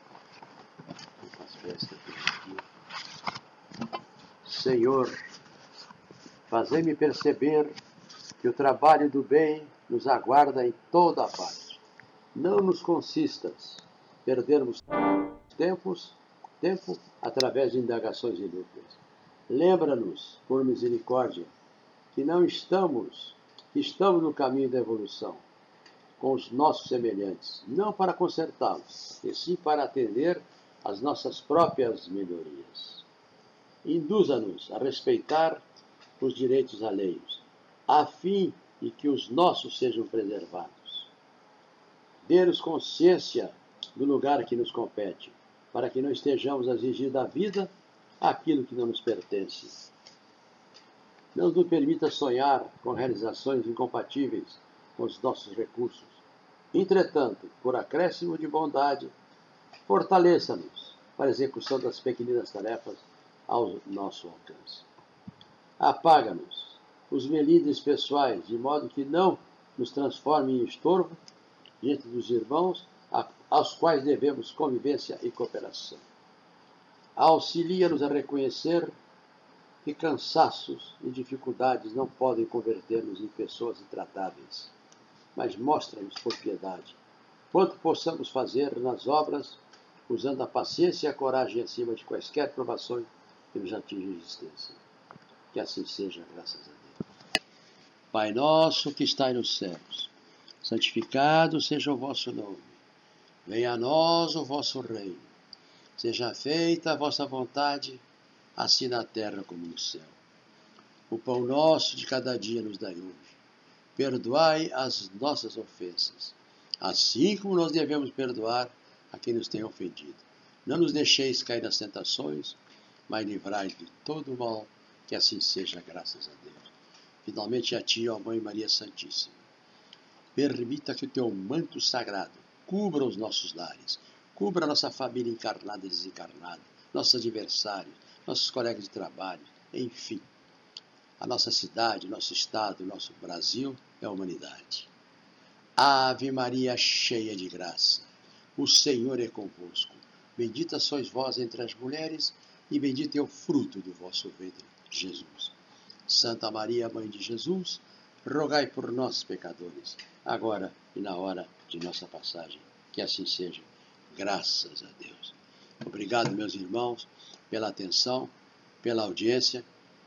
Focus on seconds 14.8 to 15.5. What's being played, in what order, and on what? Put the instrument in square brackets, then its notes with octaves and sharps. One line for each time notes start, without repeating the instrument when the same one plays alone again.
[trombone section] C#3 E3 G3 A#3 D4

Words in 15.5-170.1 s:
tempos, tempo através de indagações inúteis. Lembra-nos, por misericórdia, que não estamos, que estamos no caminho da evolução com os nossos semelhantes, não para consertá-los, e sim para atender às nossas próprias melhorias. Induza-nos a respeitar os direitos alheios, a fim de que os nossos sejam preservados. Dê-nos consciência do lugar que nos compete, para que não estejamos a exigir da vida aquilo que não nos pertence. Não nos permita sonhar com realizações incompatíveis com os nossos recursos. Entretanto, por acréscimo de bondade, fortaleça-nos para a execução das pequeninas tarefas ao nosso alcance. Apaga-nos os melindres pessoais, de modo que não nos transforme em estorvo diante dos irmãos aos quais devemos convivência e cooperação. Auxilia-nos a reconhecer que cansaços e dificuldades não podem converter-nos em pessoas intratáveis, mas mostra-nos por piedade quanto possamos fazer nas obras usando a paciência e a coragem acima de quaisquer provações que nos atingem a existência. Que assim seja, graças a Deus. Pai nosso que estais nos céus, santificado seja o vosso nome. Venha a nós o vosso reino. Seja feita a vossa vontade, assim na terra como no céu. O pão nosso de cada dia nos dai hoje. Perdoai as nossas ofensas, assim como nós devemos perdoar a quem nos tem ofendido. Não nos deixeis cair nas tentações, mas livrai de todo o mal, que assim seja, graças a Deus. Finalmente a Ti, ó Mãe Maria Santíssima, permita que o Teu manto sagrado cubra os nossos lares, cubra a nossa família encarnada e desencarnada, nossos adversários, nossos colegas de trabalho, enfim, a nossa cidade, nosso estado, nosso Brasil e a humanidade. Ave Maria, cheia de graça, o Senhor é convosco. Bendita sois vós entre as mulheres, e bendito é o fruto do vosso ventre, Jesus. Santa Maria, Mãe de Jesus, rogai por nós, pecadores, agora e na hora de nossa passagem. Que assim seja. Graças a Deus. Obrigado, meus irmãos, pela atenção, pela audiência,